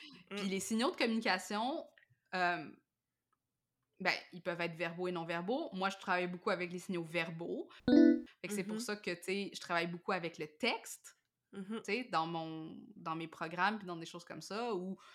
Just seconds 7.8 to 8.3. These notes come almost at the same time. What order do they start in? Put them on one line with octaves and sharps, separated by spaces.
B3 D4 E4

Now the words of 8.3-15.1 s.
Fait que c'est pour mmh ça que, tu sais, je travaille beaucoup avec le texte, tu sais, dans, mon, dans mes programmes puis dans des choses comme ça, où